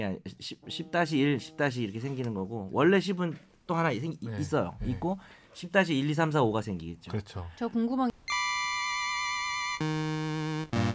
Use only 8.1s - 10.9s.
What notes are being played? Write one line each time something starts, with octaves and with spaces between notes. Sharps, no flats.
B5 D6 C7
D#3
G2 A#2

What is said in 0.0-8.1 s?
아니 10, 10-1, 10- 이렇게 생기는 거고 원래 10은 또 하나 생, 네. 있어요. 네. 있고 10-1, 2, 3, 4, 5가 생기겠죠. 그렇죠. 저 궁금한